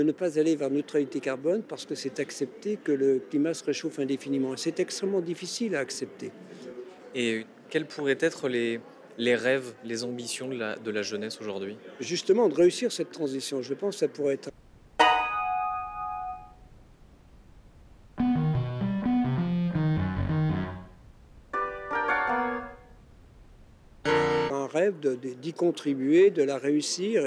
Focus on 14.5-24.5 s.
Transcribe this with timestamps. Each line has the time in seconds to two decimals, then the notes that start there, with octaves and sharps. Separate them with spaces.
14.99 D#5 F#5 G#5 A#5 B5 D#6
18.20 B3
18.35 D#3
18.55 B2
18.81 G3
19.05 B3
19.24 C3
19.38 F3
19.75 D#3
19.97 F#2
20.17 F#1
20.29 D#3
20.49 F#2
21.53 G4 B4 D5
21.91 D4 A#4 G5
22.08 C#5 F5 F#5 A5
22.27 A#3 B3
24.05 F2 D3 A#4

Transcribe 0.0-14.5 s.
ne pas aller vers neutralité carbone parce que c'est accepter que le climat se réchauffe indéfiniment. Et c'est extrêmement difficile à accepter. Et quels pourraient être les, les rêves, les ambitions de la, jeunesse aujourd'hui? Justement de réussir cette transition. Je pense que ça pourrait être